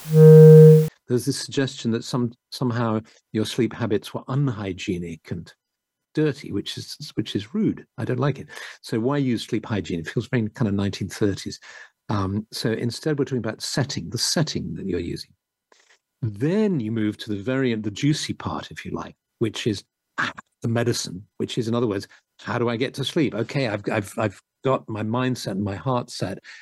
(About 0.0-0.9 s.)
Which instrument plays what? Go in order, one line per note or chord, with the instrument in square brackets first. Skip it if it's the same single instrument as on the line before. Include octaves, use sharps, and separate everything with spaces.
[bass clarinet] D#3